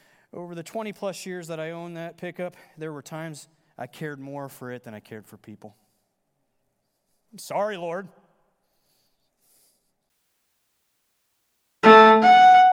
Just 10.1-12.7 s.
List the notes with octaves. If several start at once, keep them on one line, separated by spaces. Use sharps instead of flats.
A3
F#5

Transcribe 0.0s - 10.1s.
Over the 20 plus years that I owned that pickup, there were times I cared more for it than I cared for people. I'm sorry, Lord.